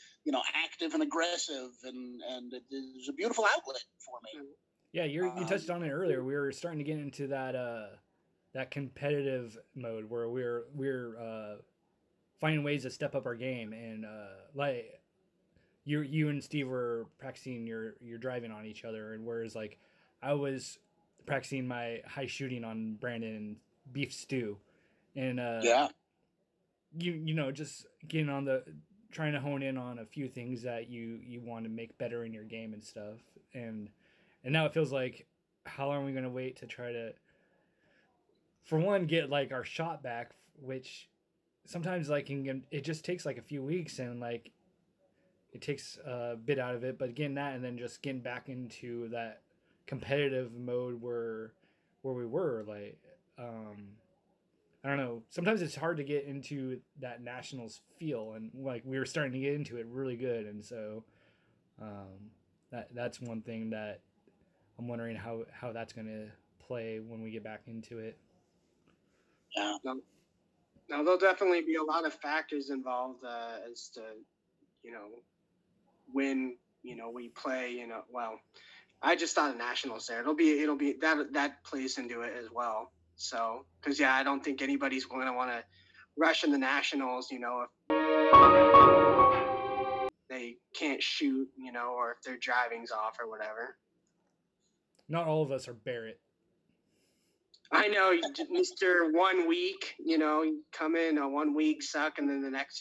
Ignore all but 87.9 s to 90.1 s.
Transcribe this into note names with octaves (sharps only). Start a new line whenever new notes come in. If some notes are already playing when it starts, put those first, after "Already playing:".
Already playing: D#4 A#4 C#5
C#6
D#6
C#6
D#6
G4 C5 G5 C#6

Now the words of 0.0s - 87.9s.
you know, active and aggressive, and and it is a beautiful outlet for me. Yeah, you you Um, touched on it earlier. We were starting to get into that uh that competitive mode where we're we're uh finding ways to step up our game and uh like you you and Steve were practicing your your driving on each other and whereas like I was practicing my high shooting on Brandon and beef stew and uh Yeah, you you know just getting on the trying to hone in on a few things that you you want to make better in your game and stuff. And and now it feels like how long are we going to wait to try to for one get like our shot back which sometimes like can it just takes like a few weeks and like it takes a bit out of it. But getting that and then just getting back into that competitive mode where where we were like um I don't know. Sometimes it's hard to get into that nationals feel, and like we were starting to get into it really good, and so um, that that's one thing that I'm wondering how how that's going to play when we get back into it. yeah, Now, there'll definitely be a lot of factors involved uh, as to, you know, when you know we play. You know, well, I just thought of nationals there. It'll be it'll be that that plays into it as well. So, because yeah, I don't think anybody's going to want to rush in the nationals. You know, if